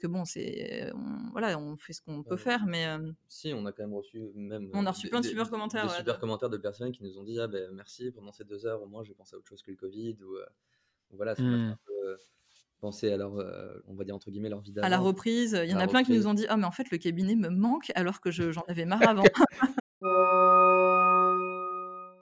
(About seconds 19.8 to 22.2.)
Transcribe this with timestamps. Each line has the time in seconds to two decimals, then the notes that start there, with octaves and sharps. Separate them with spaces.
20.04 F#3 D#6